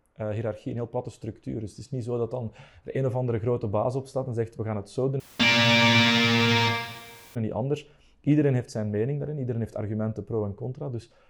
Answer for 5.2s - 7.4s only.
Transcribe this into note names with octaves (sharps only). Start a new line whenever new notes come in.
A#3 D5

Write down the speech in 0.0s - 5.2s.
uh, hiërarchie, een heel platte structuur, dus het is niet zo dat dan er een of andere grote baas op staat en zegt we gaan het zo doen